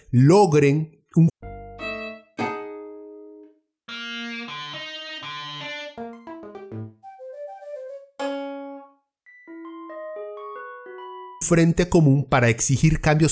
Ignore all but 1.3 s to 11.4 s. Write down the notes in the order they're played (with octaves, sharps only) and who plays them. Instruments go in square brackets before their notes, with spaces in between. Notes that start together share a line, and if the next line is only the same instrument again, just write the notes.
[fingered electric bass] G1 G2 [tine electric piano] A#4 F5
[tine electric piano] A3 C#6 [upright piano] D#4 [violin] E5
[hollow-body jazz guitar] D#4 G#4 F#5 A5
[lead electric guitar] A#3
D3
D#4
D3
D4
[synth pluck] A#3
C6
E4
G#3
G4
A2
[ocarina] G5
C5
D5
G5
D5
C5
C#5
[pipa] C#4
[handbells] B6
E4
C6
D#5
G#4
C#6
B4
F#4
B5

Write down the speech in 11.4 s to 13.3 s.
frente común para exigir cambios